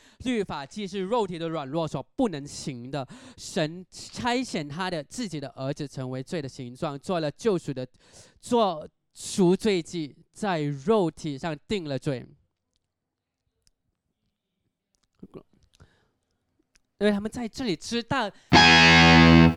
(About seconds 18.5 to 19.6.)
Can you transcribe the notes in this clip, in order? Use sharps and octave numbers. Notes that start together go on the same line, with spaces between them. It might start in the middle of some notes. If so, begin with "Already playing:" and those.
E2 F4 G#5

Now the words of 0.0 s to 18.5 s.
律法既是肉体的软弱所不能行的，神差遣他的自己的儿子成为罪的形状，做了救赎的，做赎罪祭，在肉体上定了罪。因为他们在这里知道，